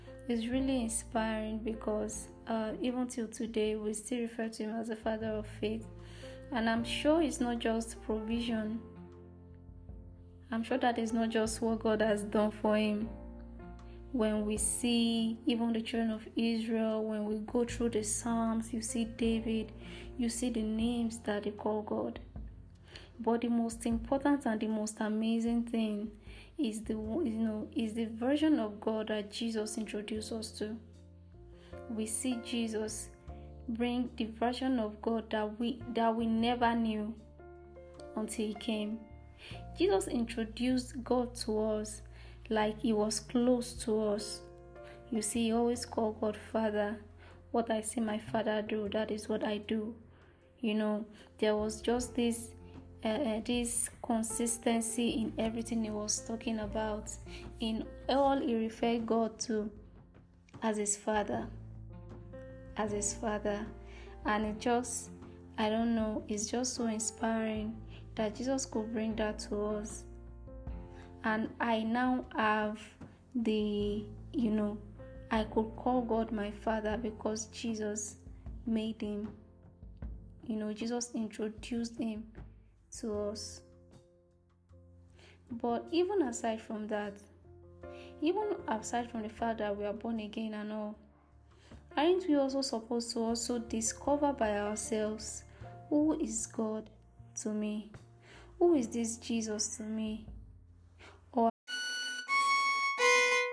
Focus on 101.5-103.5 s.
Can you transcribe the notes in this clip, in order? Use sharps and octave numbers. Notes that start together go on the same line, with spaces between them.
F#6
C#6
B4 C6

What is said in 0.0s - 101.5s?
is really inspiring because uh, even till today we still refer to him as a father of faith. And I'm sure it's not just provision. I'm sure that is not just what God has done for him. When we see even the children of Israel, when we go through the Psalms, you see David, you see the names that they call God. But the most important and the most amazing thing is the you know is the version of God that Jesus introduced us to. We see Jesus bring the version of God that we that we never knew until he came. Jesus introduced God to us like he was close to us. You see, he always call God Father. What I see my father do, that is what I do. You know, there was just this uh, uh, this consistency in everything he was talking about. In all, he referred God to as his father, as his father, and it just, I don't know, it's just so inspiring that Jesus could bring that to us. And I now have the, you know, I could call God my father because Jesus made him. You know, Jesus introduced him to us. But even aside from that, even aside from the fact that we are born again and all, aren't we also supposed to also discover by ourselves who is God to me? Who is this Jesus to me? Or